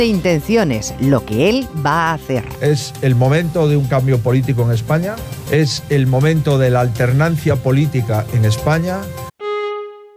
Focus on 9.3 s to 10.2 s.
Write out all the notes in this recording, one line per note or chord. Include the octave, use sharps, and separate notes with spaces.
G#4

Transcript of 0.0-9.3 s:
de intenciones, lo que él va a hacer. Es el momento de un cambio político en España, es el momento de la alternancia política en España,